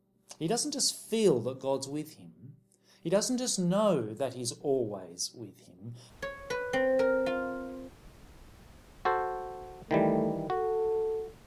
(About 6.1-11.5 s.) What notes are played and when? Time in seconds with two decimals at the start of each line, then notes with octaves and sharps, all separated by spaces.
6.22 C#5
6.50 B4
6.73 C4
6.99 A#4
7.26 F4
9.05 F#4 A4 C5
9.91 D#3 E3 G3 A3
10.50 F#4 A4